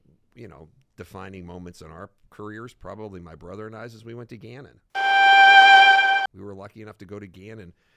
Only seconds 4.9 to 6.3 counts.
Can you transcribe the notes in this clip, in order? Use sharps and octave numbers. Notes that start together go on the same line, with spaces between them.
G5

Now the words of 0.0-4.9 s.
you know, defining moments in our careers, probably my brother and I's, as we went to Gannon.